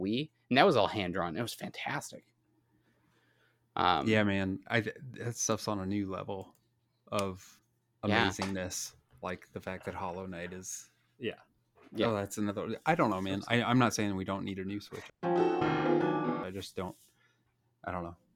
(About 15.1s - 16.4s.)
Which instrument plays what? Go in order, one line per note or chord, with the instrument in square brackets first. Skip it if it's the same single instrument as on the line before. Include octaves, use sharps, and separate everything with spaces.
[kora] F3 C4 C#4
[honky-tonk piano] D#4 F#4 A4
[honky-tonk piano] D2 C3 [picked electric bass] D#3
[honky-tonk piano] B3 F4 G#4
[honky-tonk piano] F#3 G#5 [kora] D4
[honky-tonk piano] B2 E3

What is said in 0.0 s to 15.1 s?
Wii, and that was all hand drawn. It was fantastic. Um, yeah, man. I that stuff's on a new level of Yeah. amazingness. Like the fact that Hollow Knight is yeah. Yeah. Oh, that's another I don't know, man. I, I'm not saying we don't need a new Switch.